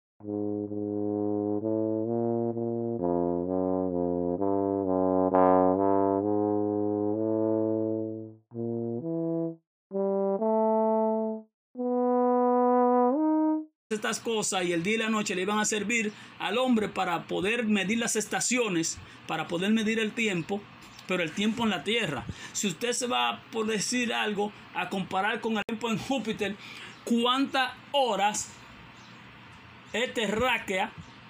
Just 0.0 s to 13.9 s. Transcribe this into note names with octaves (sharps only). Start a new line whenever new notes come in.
G#2
G#2
A2
A#2
A#2
F2
F#2
F2
G2
F#2
F#2
G2
G#2
A2
A#2
E3
G3
A3
B3
D#4